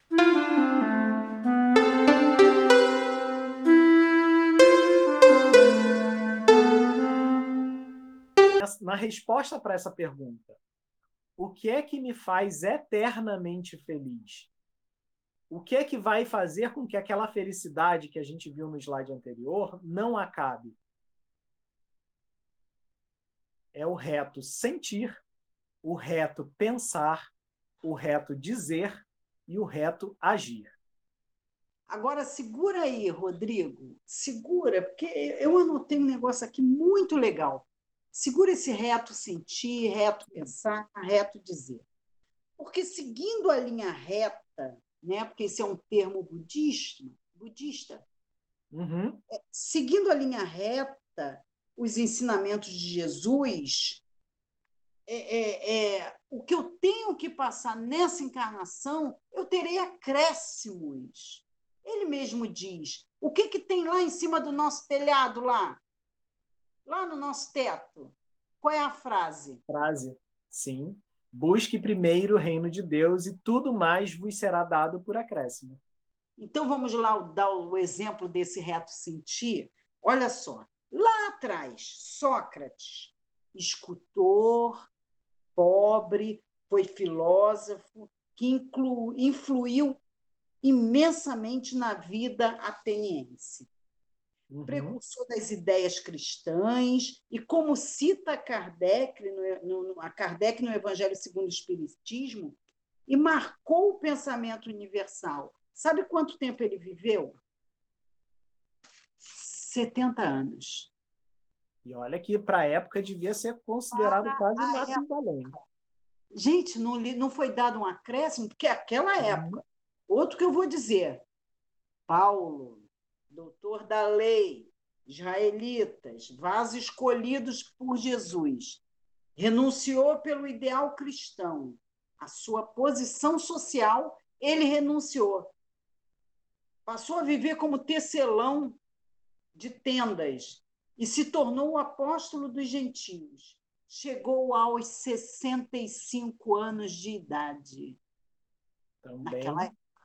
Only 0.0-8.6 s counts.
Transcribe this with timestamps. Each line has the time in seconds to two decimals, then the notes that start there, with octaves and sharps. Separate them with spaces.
0.11 E4
0.18 F4
0.34 D4
0.57 C4
0.81 A3
1.44 B3
1.75 C4 A4
2.07 D4
2.39 G4
2.70 B4
3.65 E4
4.59 F4 C5
4.83 F4
5.07 D4
5.22 C5
5.30 C4
5.53 A3 B4
6.48 B3 C4 A4
6.95 C4
8.37 G4